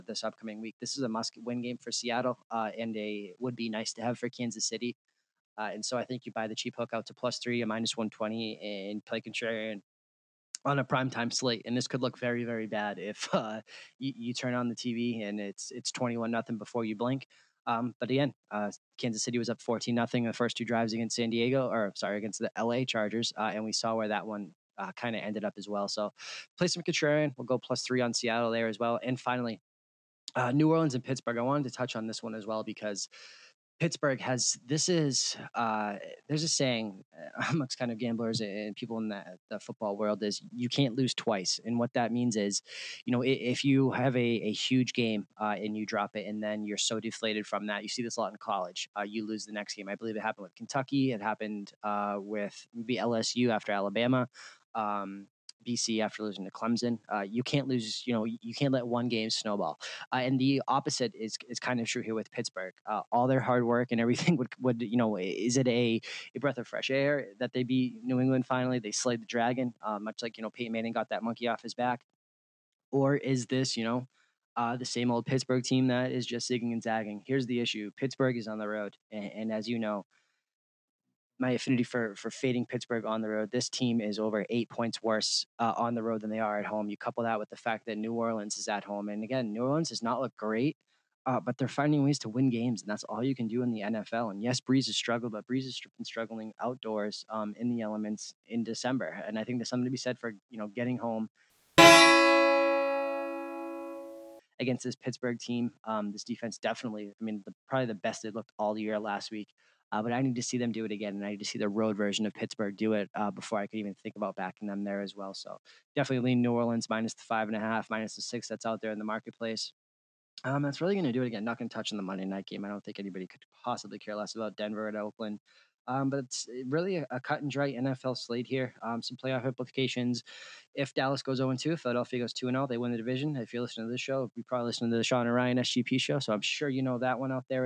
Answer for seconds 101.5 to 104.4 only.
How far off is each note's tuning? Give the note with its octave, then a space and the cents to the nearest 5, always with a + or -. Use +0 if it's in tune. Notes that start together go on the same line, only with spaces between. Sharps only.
C#4 +0 E4 +20